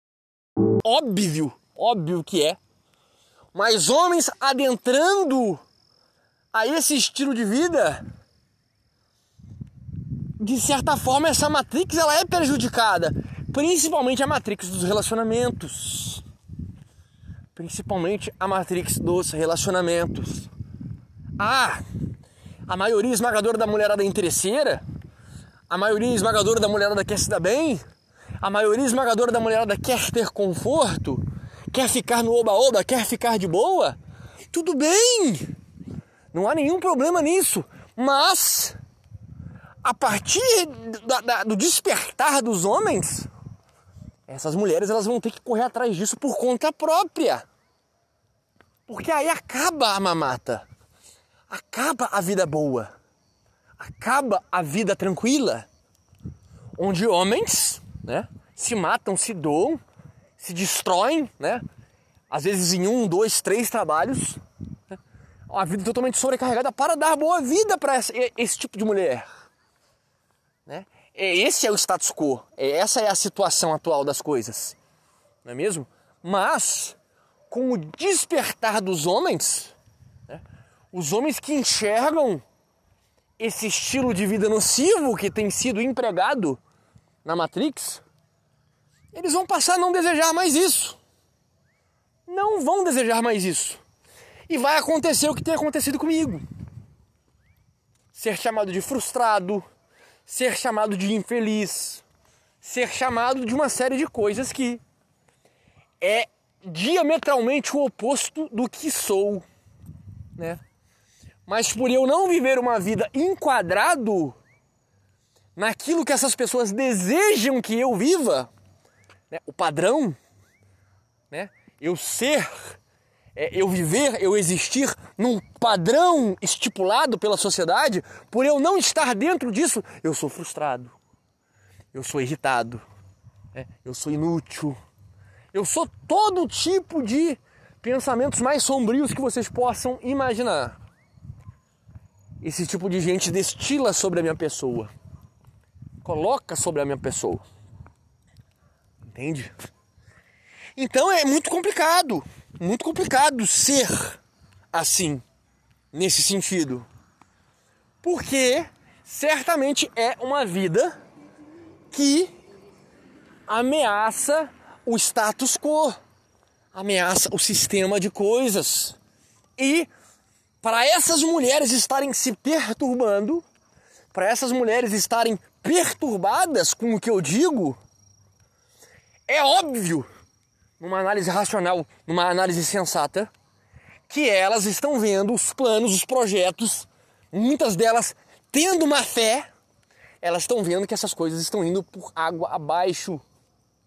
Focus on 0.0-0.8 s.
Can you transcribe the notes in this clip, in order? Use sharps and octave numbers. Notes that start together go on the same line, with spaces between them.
A2 G3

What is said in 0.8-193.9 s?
óbvio, óbvio que é, mais homens adentrando a esse estilo de vida, de certa forma essa matrix ela é prejudicada, principalmente a matrix dos relacionamentos principalmente a matrix dos relacionamentos. Ah, a maioria esmagadora da mulherada é interesseira, a maioria esmagadora da mulherada quer se dar bem, a maioria esmagadora da mulherada quer ter conforto, quer ficar no oba-oba, quer ficar de boa, tudo bem, não há nenhum problema nisso, mas a partir da, da, do despertar dos homens, essas mulheres elas vão ter que correr atrás disso por conta própria. Porque aí acaba a mamata. Acaba a vida boa. Acaba a vida tranquila. Onde homens, né, se matam, se doam, se destroem, né? Às vezes em um, dois, três trabalhos. Né? Uma vida totalmente sobrecarregada para dar boa vida para esse, esse tipo de mulher. Né? É, esse é o status quo, é, essa é a situação atual das coisas, não é mesmo? Mas, com o despertar dos homens, né, os homens que enxergam esse estilo de vida nocivo que tem sido empregado na Matrix, eles vão passar a não desejar mais isso. Não vão desejar mais isso. E vai acontecer o que tem acontecido comigo. Ser chamado de frustrado, ser chamado de infeliz, ser chamado de uma série de coisas que é diametralmente o oposto do que sou, né? Mas por eu não viver uma vida enquadrado naquilo que essas pessoas desejam que eu viva, né? o padrão, né? eu ser é, eu viver, eu existir num padrão estipulado pela sociedade, por eu não estar dentro disso, eu sou frustrado, eu sou irritado, é, eu sou inútil, eu sou todo tipo de pensamentos mais sombrios que vocês possam imaginar. Esse tipo de gente destila sobre a minha pessoa, coloca sobre a minha pessoa, entende? Então é muito complicado muito complicado ser assim, nesse sentido. Porque certamente é uma vida que ameaça o status quo, ameaça o sistema de coisas. E para essas mulheres estarem se perturbando, para essas mulheres estarem perturbadas com o que eu digo, é óbvio numa análise racional, numa análise sensata, que elas estão vendo os planos, os projetos, muitas delas tendo uma fé, elas estão vendo que essas coisas estão indo por água abaixo.